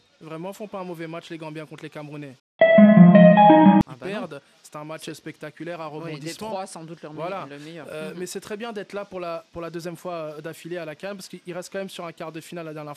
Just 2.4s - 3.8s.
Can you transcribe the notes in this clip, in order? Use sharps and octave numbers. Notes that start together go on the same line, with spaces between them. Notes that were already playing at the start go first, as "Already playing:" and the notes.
E5
G#3
F3
D#5
G#5
D#4
G3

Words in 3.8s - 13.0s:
Ils ah bah perdent. C'est un match spectaculaire à rebondissement. les trois, sans doute leur voilà. meilleur. Euh, mais c'est très bien d'être là pour la, pour la deuxième fois euh, d'affilée à la Cannes, parce qu'ils restent quand même sur un quart de finale la dernière